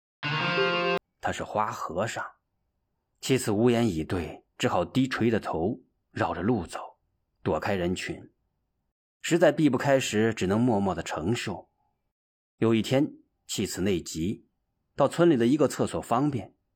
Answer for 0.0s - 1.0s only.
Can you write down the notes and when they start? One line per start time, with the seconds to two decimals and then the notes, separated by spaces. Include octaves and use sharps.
0.24 D3
0.32 D#3
0.40 F3 D4
0.57 G4
0.74 G4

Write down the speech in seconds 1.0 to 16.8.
他是花和尚。妻子无言以对，只好低垂着头。绕着路走，躲开人群，实在避不开时，只能默默的承受。有一天，气此内急，到村里的一个厕所方便，